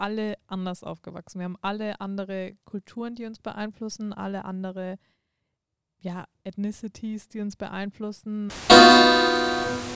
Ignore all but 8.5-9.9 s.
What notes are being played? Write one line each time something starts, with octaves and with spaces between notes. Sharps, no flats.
B3 D#4 F4 F#4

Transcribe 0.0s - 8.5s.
alle anders aufgewachsen. Wir haben alle andere Kulturen, die uns beeinflussen, alle andere ja, Ethnicities, die uns beeinflussen.